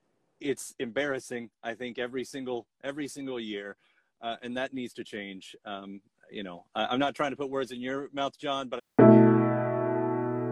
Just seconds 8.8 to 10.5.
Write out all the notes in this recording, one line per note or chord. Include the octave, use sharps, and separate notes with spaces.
B2 A3 E4